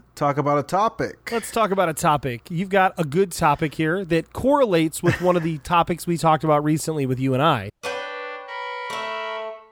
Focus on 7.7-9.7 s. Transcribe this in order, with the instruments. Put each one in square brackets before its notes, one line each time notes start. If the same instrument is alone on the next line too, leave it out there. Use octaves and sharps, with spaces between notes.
[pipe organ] D4 [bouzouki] B4 C#5 G5
[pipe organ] A#4 B5 C#6
[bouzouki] A3 E5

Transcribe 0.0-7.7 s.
talk about a topic? Let's talk about a topic. You've got a good topic here that correlates with one of the topics we talked about recently with you and I.